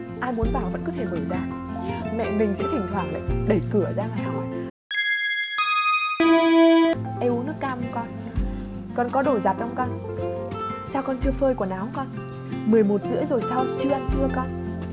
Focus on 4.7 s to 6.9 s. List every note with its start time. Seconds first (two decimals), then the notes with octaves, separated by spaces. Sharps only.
4.91 G#6 C7
5.58 D#6
6.20 E4